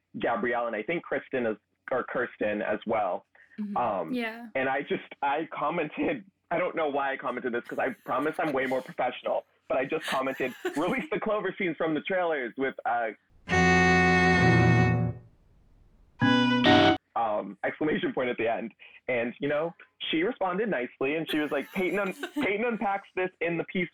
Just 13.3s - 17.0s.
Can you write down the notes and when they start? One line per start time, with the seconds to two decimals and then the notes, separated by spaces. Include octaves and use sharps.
13.48 F2 F#4
14.32 E2 A#2 E3
16.22 B2 C#4 B4
16.66 D4 E4 G4 D#5 F#5